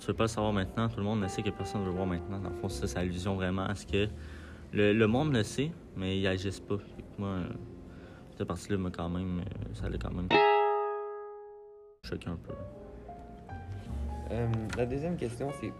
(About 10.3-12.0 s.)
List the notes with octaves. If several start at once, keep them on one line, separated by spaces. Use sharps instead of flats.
G#4 E5 A#5